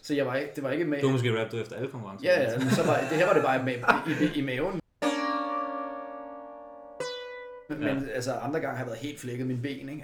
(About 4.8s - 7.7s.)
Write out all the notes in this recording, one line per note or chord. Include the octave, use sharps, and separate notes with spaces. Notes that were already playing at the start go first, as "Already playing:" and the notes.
A#3 C#4 D4
B4